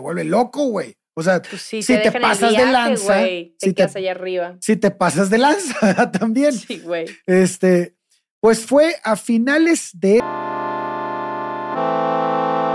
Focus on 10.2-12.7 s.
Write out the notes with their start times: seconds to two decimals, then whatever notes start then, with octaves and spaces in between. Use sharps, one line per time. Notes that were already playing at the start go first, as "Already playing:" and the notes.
Already playing: C3 G#3 D4 F4
11.74 E3 A3 C4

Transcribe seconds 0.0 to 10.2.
vuelve loco, güey. O sea, Pues sí, si te, pasas de lanza, güey. Te si te- quedas allá arriba. si te pasas de lanza también. Sí, güey. Este, pues fue a finales de